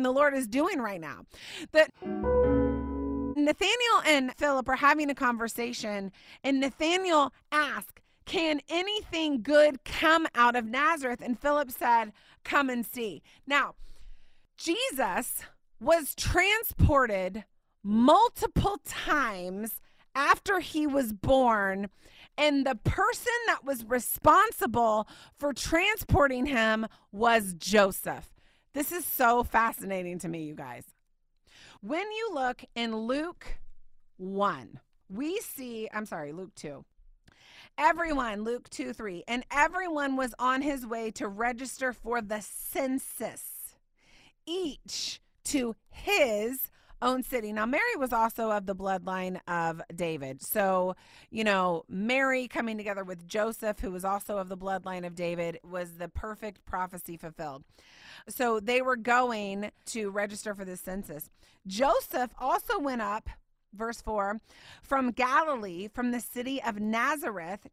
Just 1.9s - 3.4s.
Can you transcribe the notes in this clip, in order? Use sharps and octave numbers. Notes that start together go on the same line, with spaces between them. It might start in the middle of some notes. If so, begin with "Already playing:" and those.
G#3 D#4 F#4
C#2 B4
B2 A#3 C#4 G#4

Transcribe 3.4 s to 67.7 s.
Nathaniel and Philip are having a conversation, and Nathaniel asks, can anything good come out of Nazareth? And Philip said, Come and see. Now, Jesus was transported multiple times after he was born. And the person that was responsible for transporting him was Joseph. This is so fascinating to me, you guys. When you look in Luke 1, we see, I'm sorry, Luke 2. Everyone, Luke 2 3, and everyone was on his way to register for the census, each to his own city. Now, Mary was also of the bloodline of David. So, you know, Mary coming together with Joseph, who was also of the bloodline of David, was the perfect prophecy fulfilled. So they were going to register for the census. Joseph also went up verse 4 from Galilee, from the city of Nazareth